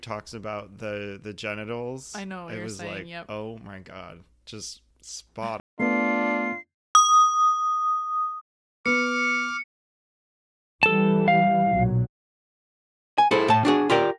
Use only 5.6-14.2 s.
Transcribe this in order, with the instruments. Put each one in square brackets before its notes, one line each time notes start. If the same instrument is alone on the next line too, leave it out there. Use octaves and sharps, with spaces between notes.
[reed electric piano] A3 B3 [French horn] D4 [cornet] F4 [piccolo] C7
[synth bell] D#6
[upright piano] B3 [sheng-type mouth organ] D6 F6 [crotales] C#7
[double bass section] E3 G3 [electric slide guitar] A4 A5
[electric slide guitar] F5
[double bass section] B1 A#2 F#3
[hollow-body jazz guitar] G#5
E4 G#4 A4 C5
A2 A5
D4 F#4 G#4
F4 G4 A#4 D5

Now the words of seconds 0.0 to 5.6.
talks about the, the genitals. I know what it you're was saying, like, yep. oh my God, just spot